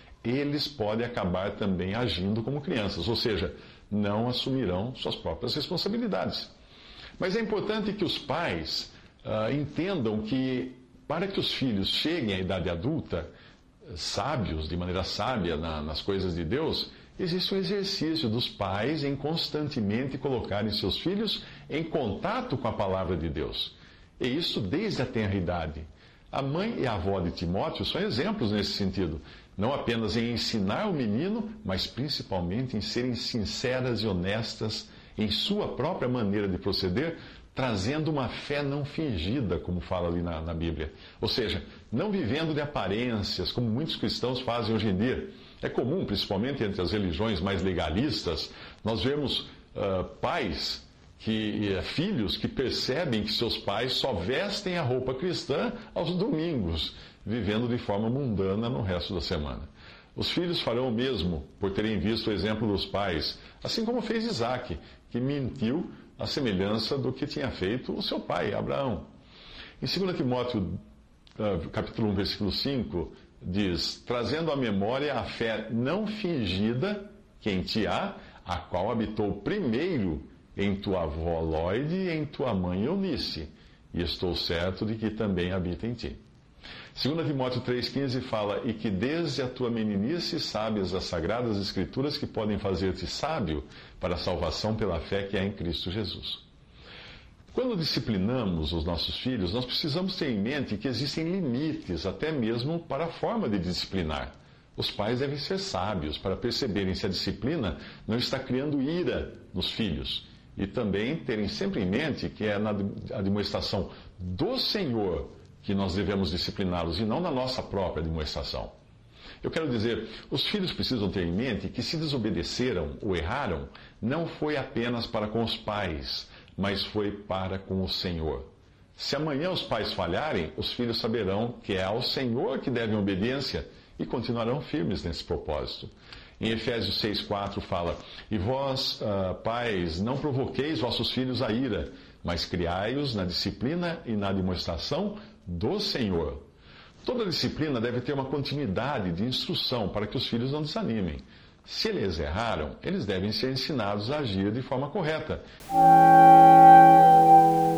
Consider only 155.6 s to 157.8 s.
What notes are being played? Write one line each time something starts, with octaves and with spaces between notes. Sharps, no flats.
E3 G#3 C#4 G5
E3 G#3 B3